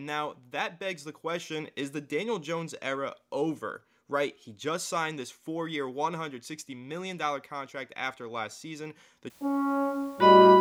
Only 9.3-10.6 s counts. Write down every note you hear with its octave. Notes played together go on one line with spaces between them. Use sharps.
C#4
A2 G3 F#4 D#5 B5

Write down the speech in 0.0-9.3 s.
now that begs the question: Is the Daniel Jones era over? Right? He just signed this four year, $160 million contract after last season. The